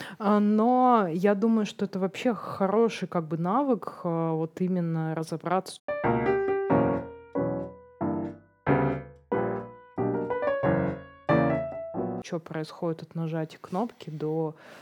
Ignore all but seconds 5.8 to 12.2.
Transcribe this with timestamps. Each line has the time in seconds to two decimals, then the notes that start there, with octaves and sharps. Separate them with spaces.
5.88 D5
6.04 C#2 B2 A#3 A#4
6.26 G4
6.48 G4
6.70 F#1 E2 B2 A#3 C#4 A#4
7.35 E2 B2 F#3 C#4 B4
8.01 G1 G2 E3 A#3 D4
8.67 D2 C#3 G3 B3
9.32 A#1 A#2 G3 B4
9.98 B1 B2 G3 A#3 D4 G4
10.14 A#4
10.30 B4
10.42 D5
10.47 C#5
10.63 F#1 E2 C#3 C#5
11.29 E2 C#3 E3 A#3 C#4 D5
11.50 E5
11.72 E5
11.94 A#1 A#2 F#3 B3